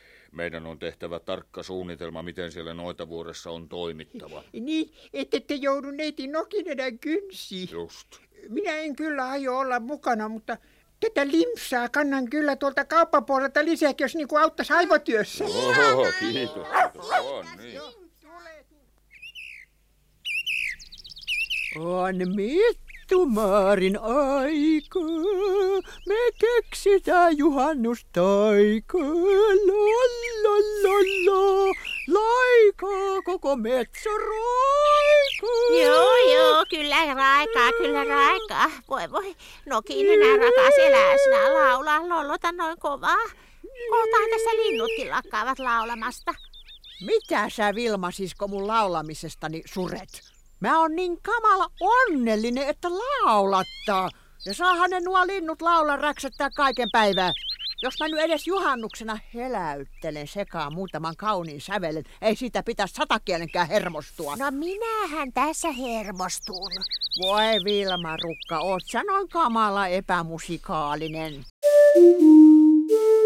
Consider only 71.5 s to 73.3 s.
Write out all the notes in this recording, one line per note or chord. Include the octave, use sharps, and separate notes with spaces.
D5
F4
D#4
A4